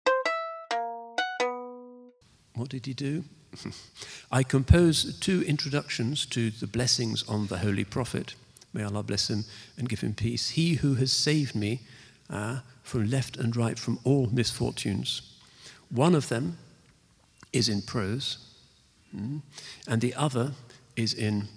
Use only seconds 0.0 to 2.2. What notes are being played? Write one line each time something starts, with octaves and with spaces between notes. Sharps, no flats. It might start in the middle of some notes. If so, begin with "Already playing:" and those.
C5
E5
A#3
F#5
B3